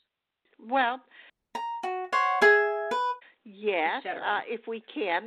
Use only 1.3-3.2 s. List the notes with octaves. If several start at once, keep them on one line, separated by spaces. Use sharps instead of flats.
A#5
F#4
C5 C#5 F#5
G#4 E5
B4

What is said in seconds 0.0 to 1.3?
Well,